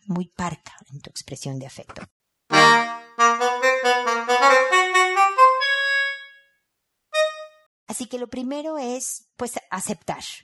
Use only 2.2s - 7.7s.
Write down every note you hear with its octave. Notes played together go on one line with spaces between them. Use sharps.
D#3 G3 A#3
A#3
B3
C4
B3
A#3
B3
C#4
C4
F#4
F#4
G4
C5
C#5
D#5